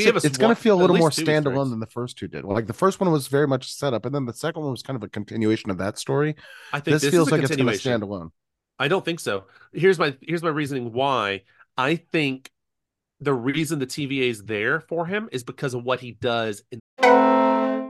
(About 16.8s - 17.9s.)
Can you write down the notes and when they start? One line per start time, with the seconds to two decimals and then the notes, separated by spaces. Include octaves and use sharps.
17.03 A3 C4 B4 F#5 A#5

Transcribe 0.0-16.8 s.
It's going to feel a little more two Easter eggs. standalone than the first two did. Like the first one was very much set up, and then the second one was kind of a continuation of that story. I think This, this, feels is a like it's going to continuation. stand alone. I don't think so. Here's my here's my reasoning why. I think the reason the TVA is there for him is because of what he does in